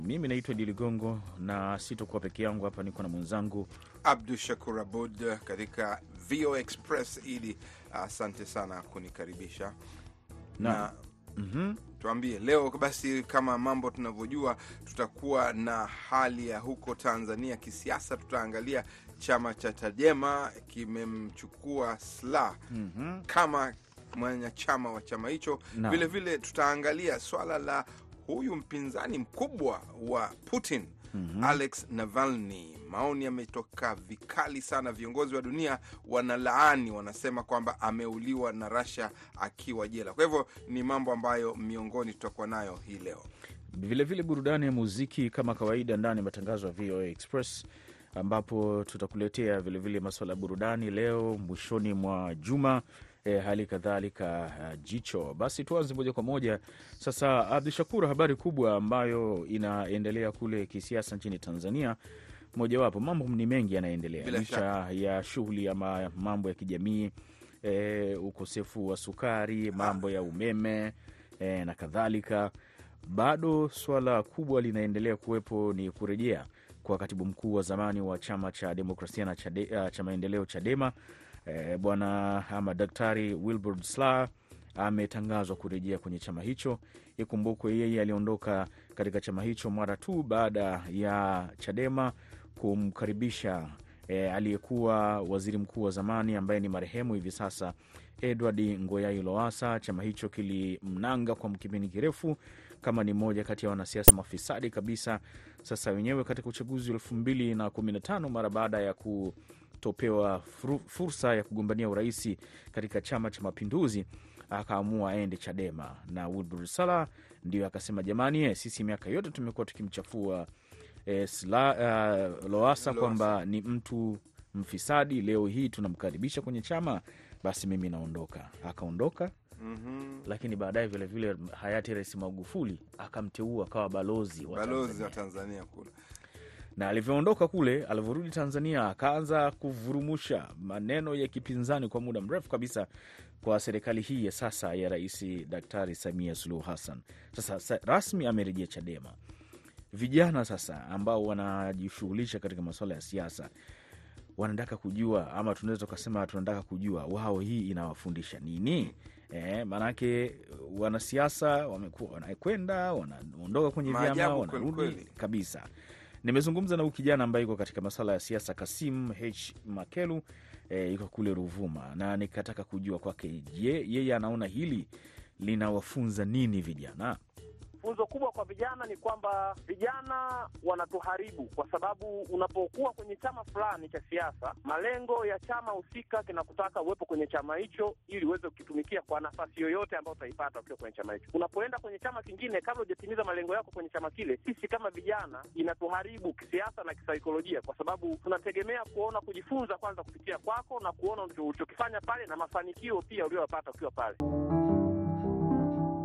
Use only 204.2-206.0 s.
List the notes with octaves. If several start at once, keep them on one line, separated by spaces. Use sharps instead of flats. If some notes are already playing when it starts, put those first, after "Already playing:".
Already playing: E2 D3
D3
E3 E4
G2
G2
E3
C2
E3
C4
E3 D4
E3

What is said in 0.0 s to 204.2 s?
Mimi naitwa Idi Ligongo na sitokuwa peke yangu hapa, niko na mwenzangu Abdu Shakur Abud katika VOA Express. Idi, asante sana kunikaribisha na, na mm -hmm. Tuambie leo basi, kama mambo tunavyojua, tutakuwa na hali ya huko Tanzania kisiasa. Tutaangalia chama cha Chadema kimemchukua Slaa mm -hmm. kama mwanachama wa chama hicho. Vilevile tutaangalia swala la huyu mpinzani mkubwa wa Putin Mm -hmm. Alex Navalny, maoni yametoka vikali sana. Viongozi wa dunia wanalaani, wanasema kwamba ameuliwa na Russia akiwa jela. Kwa hivyo ni mambo ambayo miongoni tutakuwa nayo hii leo, vilevile burudani ya muziki kama kawaida ndani ya matangazo ya VOA Express, ambapo tutakuletea vilevile masuala ya burudani leo mwishoni mwa juma. E, hali kadhalika uh, jicho. Basi tuanze moja kwa moja. Sasa, Abdu Shakur, habari kubwa ambayo inaendelea kule kisiasa nchini Tanzania, mojawapo mambo ni mengi yanaendelea. Licha ya shughuli ama mambo ya kijamii e, ukosefu wa sukari, mambo ya umeme e, na kadhalika, bado swala kubwa linaendelea kuwepo ni kurejea kwa katibu mkuu wa zamani wa chama cha demokrasia na chade, uh, cha maendeleo Chadema E, bwana ama Daktari Wilbur Sla ametangazwa kurejea kwenye chama hicho. Ikumbukwe yeye aliondoka katika chama hicho mara tu baada ya Chadema kumkaribisha e, aliyekuwa waziri mkuu wa zamani ambaye ni marehemu hivi sasa Edward Ngoyai Lowassa. Chama hicho kilimnanga kwa kipindi kirefu kama ni mmoja kati ya wanasiasa mafisadi kabisa. Sasa wenyewe katika uchaguzi wa elfu mbili na kumi na tano mara baada ya ku topewa fursa ya kugombania uraisi katika chama cha Mapinduzi, akaamua aende Chadema na Wilbur Sala ndio akasema, jamani, sisi miaka yote tumekuwa tukimchafua e, uh, Loasa kwamba ni mtu mfisadi, leo hii tunamkaribisha kwenye chama, basi mimi naondoka. Akaondoka. Mm -hmm. Lakini baadaye vilevile hayati Rais Magufuli akamteua akawa balozi wa balozi wa Tanzania kule na alivyoondoka kule, alivyorudi Tanzania akaanza kuvurumusha maneno ya kipinzani kwa muda mrefu kabisa kwa serikali hii ya sasa ya Rais Daktari Samia Suluhu Hassan. Sasa sa, rasmi amerejea Chadema. Vijana sasa ambao wanajishughulisha katika masuala ya siasa wanataka kujua ama tunaweza tukasema tunataka kujua wao hii inawafundisha nini? E, maanake wanasiasa wamekuwa wanakwenda wanaondoka kwenye vyama wanarudi kabisa. Nimezungumza na huyu kijana ambaye iko katika masuala ya siasa, Kasim H Makelu, e, kule Ruvuma, na nikataka kujua kwake, je, yeye anaona hili linawafunza nini vijana? Funzo kubwa kwa vijana ni kwamba vijana wanatuharibu, kwa sababu unapokuwa kwenye chama fulani cha siasa, malengo ya chama husika kinakutaka uwepo kwenye chama hicho ili uweze kukitumikia kwa nafasi yoyote ambayo utaipata ukiwa kwenye chama hicho. Unapoenda kwenye chama kingine, kabla hujatimiza malengo yako kwenye chama kile, sisi kama vijana inatuharibu kisiasa na kisaikolojia, kwa sababu tunategemea kuona kujifunza kwanza kupitia kwako na kuona ulichokifanya pale na mafanikio pia uliyopata ukiwa pale.